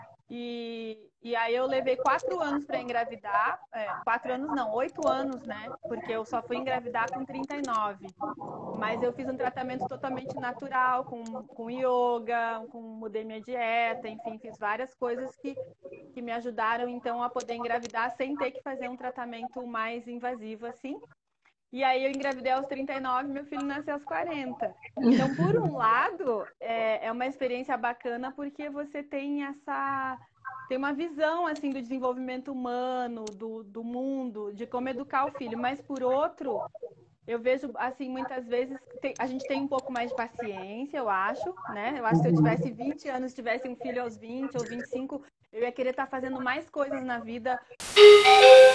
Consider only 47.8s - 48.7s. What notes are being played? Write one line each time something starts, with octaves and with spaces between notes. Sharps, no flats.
G#4
G5
C5